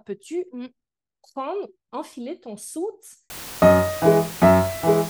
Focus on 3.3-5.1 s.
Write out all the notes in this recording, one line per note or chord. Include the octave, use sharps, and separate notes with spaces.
F#2 D#5
E3 G#3
F#2 E5
E3 G#3